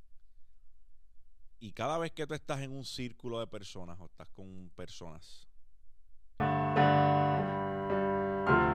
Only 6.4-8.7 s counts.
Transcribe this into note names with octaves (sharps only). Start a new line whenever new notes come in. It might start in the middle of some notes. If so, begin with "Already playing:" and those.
Already playing: G2 D3 A3 A5 D6
G2 D3 A3
G2 G3
G2 G3
D2 C3 F3 A3 C6 F6